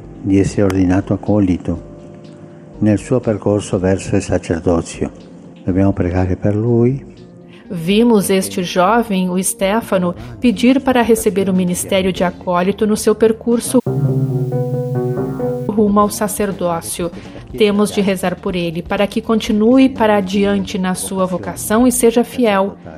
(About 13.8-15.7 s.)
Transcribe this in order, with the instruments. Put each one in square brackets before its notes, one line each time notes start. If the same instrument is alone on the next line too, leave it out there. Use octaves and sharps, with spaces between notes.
[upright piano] C2 [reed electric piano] C3
[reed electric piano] D3
[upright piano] C2 [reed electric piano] C3
[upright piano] B2
B3
B3
B2
C2
B3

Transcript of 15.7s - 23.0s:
rumo ao sacerdócio. Temos de rezar por ele, para que continue para adiante na sua vocação e seja fiel.